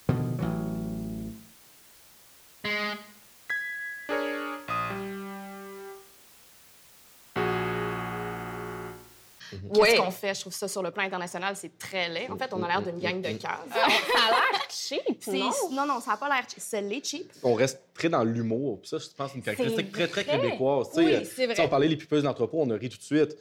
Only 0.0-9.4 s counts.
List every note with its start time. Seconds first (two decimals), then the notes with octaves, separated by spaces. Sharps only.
0.09 B2 D3 D#3 F3
0.39 A1 E3 F#3
2.65 G#3
3.50 G#6 B6
4.09 D4 G#4 A#4 C#5
4.68 A#1 D#6
4.90 G3
7.36 A#1 F#4 G#4